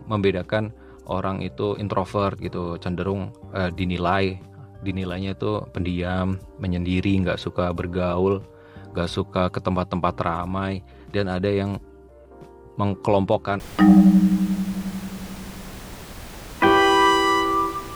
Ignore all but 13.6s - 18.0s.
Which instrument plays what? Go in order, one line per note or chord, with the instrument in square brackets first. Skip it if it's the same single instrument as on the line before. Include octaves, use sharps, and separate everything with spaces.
[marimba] F#3 G3 D#4
[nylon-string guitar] E4 G4 C#5 [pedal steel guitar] B4 G5 [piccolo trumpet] B5 [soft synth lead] D6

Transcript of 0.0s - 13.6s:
membedakan orang itu introvert gitu, cenderung uh, dinilai dinilainya itu pendiam, menyendiri, nggak suka bergaul gak suka ke tempat-tempat ramai dan ada yang mengkelompokkan